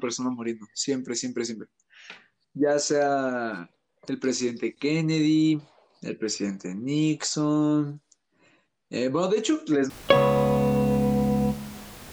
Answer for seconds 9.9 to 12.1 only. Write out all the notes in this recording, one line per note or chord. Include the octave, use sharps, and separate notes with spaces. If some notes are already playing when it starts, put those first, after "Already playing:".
C#2 B3 C#5